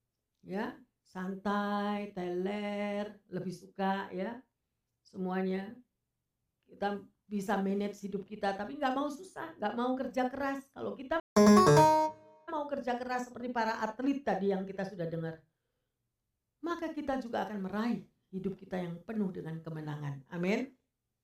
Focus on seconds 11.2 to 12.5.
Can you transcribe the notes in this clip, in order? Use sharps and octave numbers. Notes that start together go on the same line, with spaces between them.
G#3
G#3
F#4
D3
D#4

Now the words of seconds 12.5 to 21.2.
mau kerja keras seperti para atlet tadi yang kita sudah dengar maka kita juga akan meraih hidup kita yang penuh dengan kemenangan amin